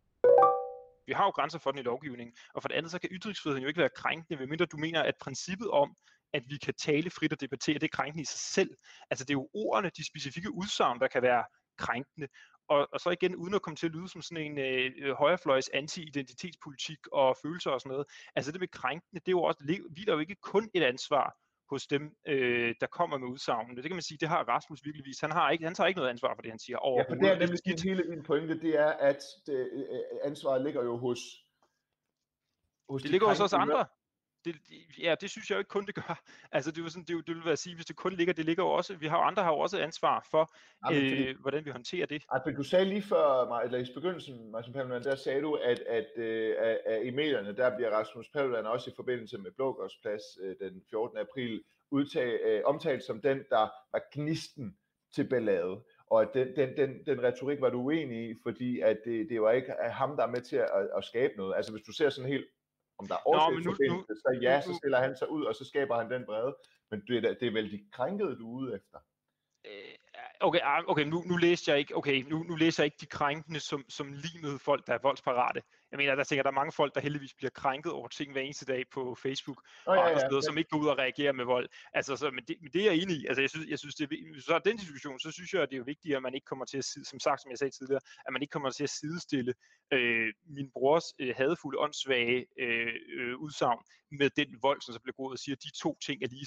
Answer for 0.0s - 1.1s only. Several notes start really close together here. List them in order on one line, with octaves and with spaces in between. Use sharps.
B4 C#5 D#5 G5 D6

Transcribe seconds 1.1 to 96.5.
Vi har jo grænser for den i lovgivningen. Og for det andet, så kan ytringsfriheden jo ikke være krænkende, medmindre du mener, at princippet om, at vi kan tale frit og debattere, det er krænkende i sig selv. Altså, det er jo ordene, de specifikke udsagn, der kan være krænkende og, og så igen, uden at komme til at lyde som sådan en øh, øh, højrefløjs anti-identitetspolitik og følelser og sådan noget. Altså det med krænkende, det er jo også, det er jo ikke kun et ansvar hos dem, øh, der kommer med udsagnene. Det kan man sige, det har Rasmus virkelig vist. Han, har ikke, han tager ikke noget ansvar for det, han siger. Ja, for det er nemlig din hele din pointe, det er, at det, øh, ansvaret ligger jo hos, hos det de ligger hos os andre det, ja, det synes jeg jo ikke kun det gør. Altså det, er jo sådan, det, det vil være at sige, hvis det kun ligger, det ligger jo også, vi har andre har jo også ansvar for, ja, fordi, øh, hvordan vi håndterer det. Altså, du sagde lige før, eller i begyndelsen, Martin Paludan, der sagde du, at, at, øh, at, at i medierne, der bliver Rasmus Paludan også i forbindelse med Blågårdsplads øh, den 14. april udtag, øh, omtalt som den, der var gnisten til ballade. Og at den, den, den, den retorik var du uenig i, fordi at det, det var ikke ham, der er med til at, at skabe noget. Altså hvis du ser sådan helt om der er årsagsforbindelse, så ja, så stiller han sig ud, og så skaber han den brede. Men det er, det er vel de krænkede, du er ude efter? Øh, okay, ah, okay nu, nu læste jeg ikke, okay, nu, nu læser jeg ikke de krænkende som, som limede folk, der er voldsparate. Jeg mener, der tænker, der er mange folk, der heldigvis bliver krænket over ting hver eneste dag på Facebook oh, ja, og andre ja, steder, ja. som ikke går ud og reagerer med vold. Altså, så, men, det, men det er jeg enig i. Altså, jeg synes, jeg synes det så er den diskussion, så synes jeg, at det er vigtigt, at man ikke kommer til at, som sagt, som jeg sagde tidligere, at man ikke kommer til at sidestille øh, min brors øh, hadefulde, åndssvage øh, øh, udsagn med den vold, som så bliver gået og siger, at de to ting er lige